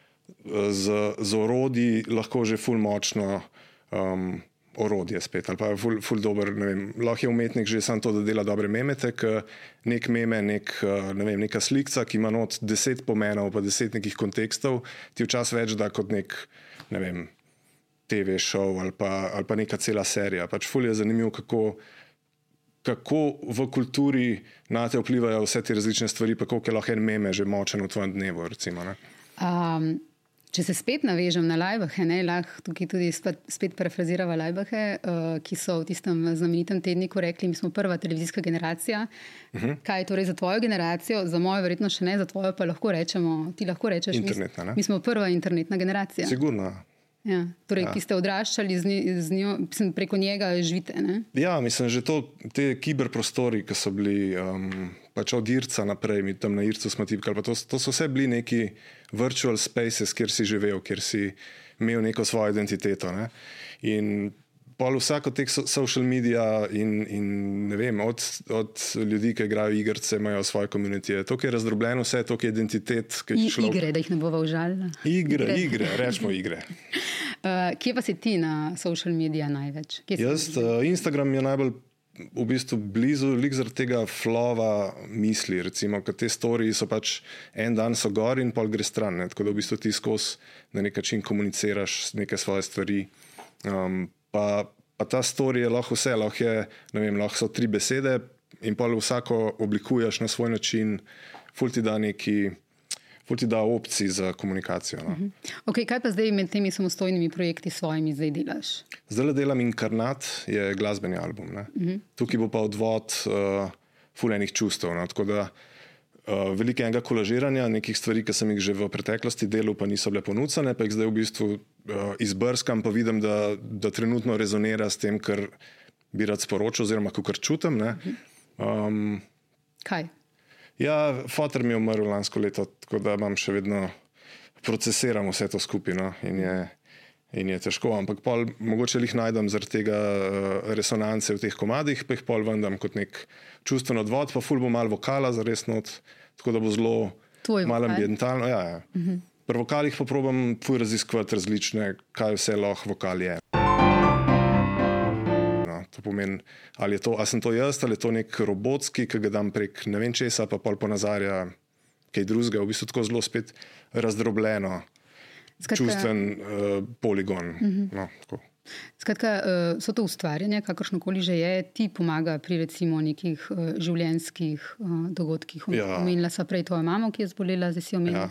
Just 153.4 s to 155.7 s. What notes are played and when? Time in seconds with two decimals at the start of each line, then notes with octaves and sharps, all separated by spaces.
153.53 G1 A5
153.66 C6
153.78 G2 D3 F3 C4 G5
153.91 A5
154.02 C2 D6
154.27 C3 G3 C4 F4
154.52 G2
154.76 G3 C4 F4
155.01 A2
155.26 F3 D4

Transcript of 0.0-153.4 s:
z, z orodji lahko že ful močno. Um, orodje spet, ali pa je ful, ful dober. Vem, lahko je umetnik že samo to, da dela dobre memete, ker nek meme, nek, ne vem, neka slika, ki ima not deset pomenov, pa deset nekih kontekstov, ti včasih več da kot nek, ne vem, TV show ali pa, ali pa neka cela serija. Pač ful je zanimivo, kako. Kako v kulturi na te vplivajo vse te različne stvari, pa koliko je lahko en meme že močen v tvojem dnevu. Recimo, um, Če se spet navežem na Lajbahe, lahko tukaj tudi spet, spet parafraziramo Lajbahe, uh, ki so v tistem znamenitem tedniku rekli: Mi smo prva televizijska generacija. Uh -huh. Kaj je torej za tvojo generacijo, za mojo, verjetno še ne, za tvojo pa lahko rečemo. Ti lahko rečeš, internetna, mi, mi smo prva internetna generacija. Sigurno. Ja, torej, ja. Ki ste odraščali z, njo, z njo, mislim, preko njega, živite. Ne? Ja, mislim, že to, te kiberprostori, ki so bili um, pač od Irca naprej, mi tam na Ircu smo tipkali. To, to so vse bili neki virtual spaces, kjer si živel, kjer si imel neko svojo identiteto. Ne? In pol vsak od teh social medija in, in ne vem, od, od ljudi, ki igrajo igrice, imajo svoje komunitije. To, ki je razdrobljeno, vse to, ki je identitet. Ki je človek... Igre, da jih ne bo užalila. Igre, igre, igre rečemo igre. Uh, kje pa si ti na social medijih največ? Jaz, uh, Instagram je najbolj v bistvu blizu, lik zaradi tega flova misli. Recimo, ker te storije so pač en dan so gor in pol gre stran. Ne? Tako da v bistvu ti skozi na nek način komuniciraš neke svoje stvari. Um, pa, pa ta storija je lahko vse, lahko, je, vem, lahko so tri besede in pa vsako oblikuješ na svoj način, ful ti da neki. ful ti da opcij za komunikacijo. No. Okay, kaj pa zdaj med temi samostojnimi projekti svojimi zdaj delaš? Zdaj delam Inkarnat, je glasbeni album. Uh -huh. Tukaj bo pa odvod uh, fulejnih čustev. No. Tako da uh, veliko enega kolažiranja, nekih stvari, ki sem jih že v preteklosti delal, pa niso bile ponucane, pa jih zdaj v bistvu uh, izbrskam, pa vidim, da, da trenutno rezonira s tem, kar bi rad sporočil, oziroma kar čutim. Um, kaj? Ja, Fotor mi je umrl lansko leto, tako da imam še vedno procesiram vse to skupino in je, in je težko. Ampak pol, mogoče jih najdem zaradi tega uh, resonance v teh komadih, pa jih pol vendam kot nek čustven odvod, pa ful bo malo vokala za res not, tako da bo zelo malo ambientalno. Ja, ja. uh -huh. Pri vokalih pa probujem raziskovati različne, kaj vse lahko vokal je.